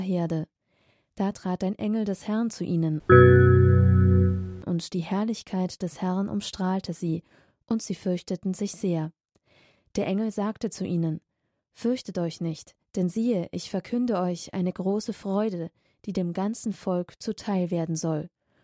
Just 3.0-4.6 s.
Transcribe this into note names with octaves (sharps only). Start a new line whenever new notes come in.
F#2 B2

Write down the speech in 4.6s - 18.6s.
und die Herrlichkeit des Herrn umstrahlte sie, und sie fürchteten sich sehr. Der Engel sagte zu ihnen Fürchtet euch nicht, denn siehe, ich verkünde euch eine große Freude, die dem ganzen Volk zuteil werden soll.